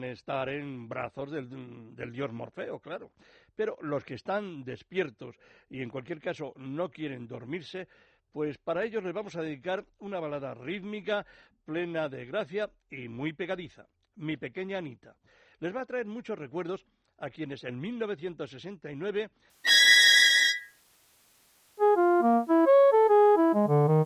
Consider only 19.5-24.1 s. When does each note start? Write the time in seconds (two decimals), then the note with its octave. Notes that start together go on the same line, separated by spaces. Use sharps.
19.68 G#6 A#6 B6
21.80 G#4
21.96 F4
22.22 A#3
22.49 E4
22.67 C#5
22.92 A4
23.09 G#4
23.37 E4
23.54 G#3
23.68 D3
23.88 D#3